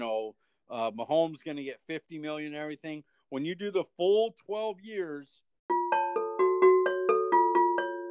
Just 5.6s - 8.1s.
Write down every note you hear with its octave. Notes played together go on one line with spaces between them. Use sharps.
F4
C#5 A5
A4
F#4
F#4
C#5
A4
F4
F4
C#5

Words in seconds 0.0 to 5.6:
know, uh Mahomes going to get 50 million and everything. When you do the full 12 years,